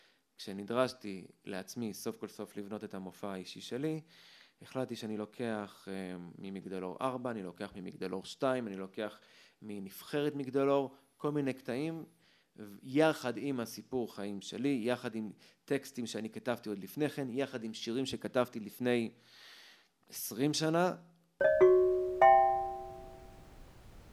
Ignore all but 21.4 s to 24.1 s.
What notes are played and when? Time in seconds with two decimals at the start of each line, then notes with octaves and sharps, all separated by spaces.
21.41 C#5 D#5
21.61 F#4 C#6
22.22 E5 G5 C6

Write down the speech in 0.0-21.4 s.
כשנדרשתי לעצמי סוף כל סוף לבנות את המופע האישי שלי, החלטתי שאני לוקח אה, ממגדלור 4, אני לוקח ממגדלור 2, אני לוקח מנבחרת מגדלור, כל מיני קטעים, יחד עם הסיפור חיים שלי, יחד עם טקסטים שאני כתבתי עוד לפני כן, יחד עם שירים שכתבתי לפני עשרים שנה,